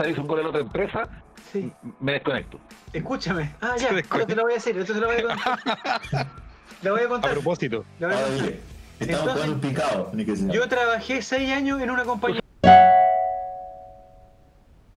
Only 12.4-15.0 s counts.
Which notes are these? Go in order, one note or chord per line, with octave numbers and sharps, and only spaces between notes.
C#5 E5 F#5